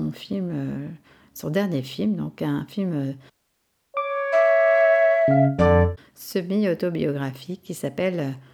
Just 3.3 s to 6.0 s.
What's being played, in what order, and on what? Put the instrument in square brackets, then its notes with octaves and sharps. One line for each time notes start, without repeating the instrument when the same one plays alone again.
[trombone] C#5 [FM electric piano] D6
[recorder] E5
[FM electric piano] C#3 F5
[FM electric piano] F2 [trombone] D3 [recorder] D5